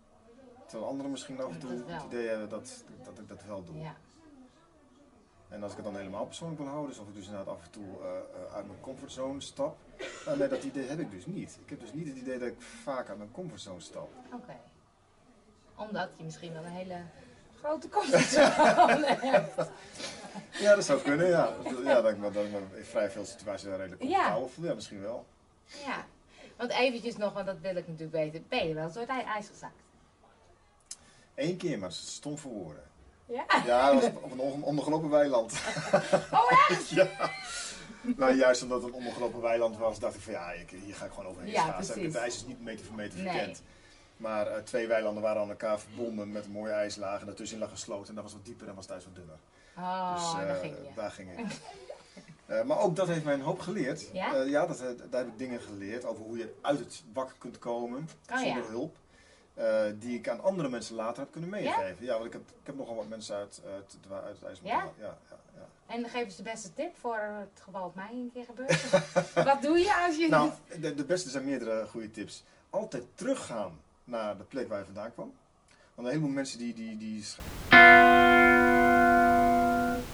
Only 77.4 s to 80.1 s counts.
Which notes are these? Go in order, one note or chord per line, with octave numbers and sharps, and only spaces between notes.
B3 F4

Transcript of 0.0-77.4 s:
Terwijl anderen misschien af en toe het idee hebben dat, dat ik dat wel doe. En als ik het dan helemaal persoonlijk wil houden, dus of ik dus inderdaad af en toe eh, eh, uit mijn comfortzone stap. Nee, dat idee heb ik dus niet. Ik heb dus niet het idee dat ik vaak uit mijn comfortzone stap. oké. Omdat je misschien wel een hele grote comfortzone hebt. Ja, dat zou kunnen, ja. Ja, dat ik me, dat ik in vrij veel situaties wel redelijk comfortabel voel. Ja, misschien wel. Ja, want eventjes nog, want dat wil ik natuurlijk weten. Ben je wel eens door het ijs gezakt? Eén keer, maar dat is stom voor woorden. Ja. Ja, dat was op een on- ondergelopen weiland. Oh echt? ja. Nou, juist omdat het een ondergelopen weiland was, dacht ik van ja, ik, hier ga ik gewoon overheen Ja, schaatsen. precies. Het ijs is niet meter voor meter Nee. verkend. Maar eh, twee weilanden waren aan elkaar verbonden met een mooie ijslaag. En daartussenin lag een sloot en dat was wat dieper en was thuis wat dunner. Oh, dus daar eh, ging je. daar ging ik. Eh, maar ook dat heeft mij een hoop geleerd. Ja? Ja, dat, daar heb ik dingen geleerd over hoe je uit het wak kunt komen Oh, zonder ja. hulp. Eh, die ik aan andere mensen later heb kunnen meegeven. Ja, want ik heb, ik heb nogal wat mensen uit, wa- uit het ijs moeten Ja? Ja, ja, ja. En geef eens de beste tip voor het geval het mij een keer gebeurt. Wat doe je als je Nou, niet... de, de beste zijn meerdere goede tips. Altijd teruggaan naar de plek waar je vandaan kwam. Want een heleboel mensen die, die, die,